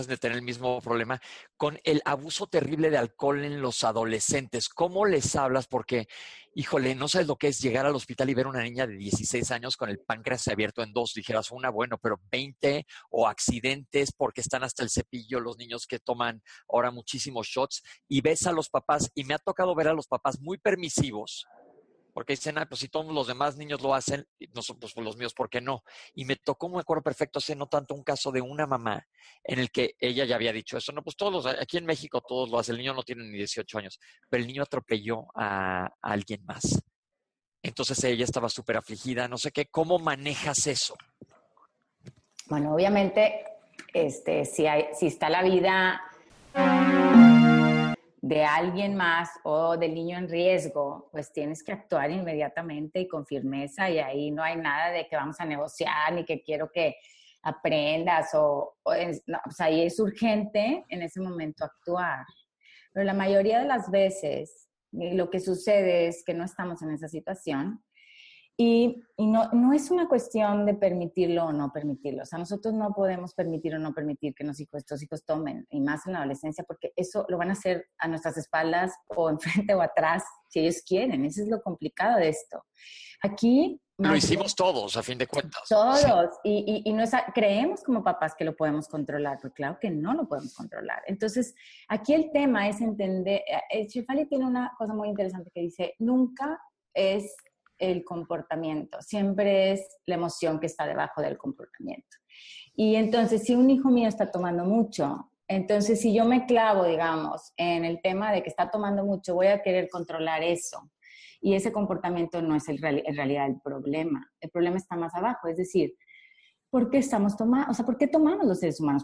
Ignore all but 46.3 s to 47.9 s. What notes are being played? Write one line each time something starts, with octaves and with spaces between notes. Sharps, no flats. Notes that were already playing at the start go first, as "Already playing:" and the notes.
F#3 C4 C#4
D#3 A#3 F5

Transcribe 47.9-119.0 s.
de alguien más o del niño en riesgo, pues tienes que actuar inmediatamente y con firmeza y ahí no hay nada de que vamos a negociar ni que quiero que aprendas o, o es, no, o sea, y es urgente en ese momento actuar. Pero la mayoría de las veces lo que sucede es que no estamos en esa situación y, y no, no, es una cuestión de permitirlo o no permitirlo. O sea, nosotros no podemos permitir o no permitir que nuestros hijos tomen, y más en la adolescencia, porque eso lo van a hacer a nuestras espaldas o enfrente o atrás, si ellos quieren. Eso es lo complicado de esto. Aquí... Lo hicimos todos, a fin de cuentas. Todos. Sí. Y, y, y no es, creemos como papás que lo podemos controlar, pero claro que no lo podemos controlar. Entonces, aquí el tema es entender... Eh, Shefali tiene una cosa muy interesante que dice, nunca es el comportamiento, siempre es la emoción que está debajo del comportamiento. Y entonces, si un hijo mío está tomando mucho, entonces si yo me clavo, digamos, en el tema de que está tomando mucho, voy a querer controlar eso. Y ese comportamiento no es el, en realidad el problema. El problema está más abajo, es decir, ¿por qué estamos tomando? O sea, ¿por qué tomamos los seres humanos?